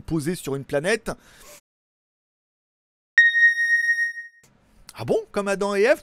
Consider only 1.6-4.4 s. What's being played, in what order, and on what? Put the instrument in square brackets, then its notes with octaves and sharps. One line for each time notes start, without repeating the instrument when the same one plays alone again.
[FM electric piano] A#6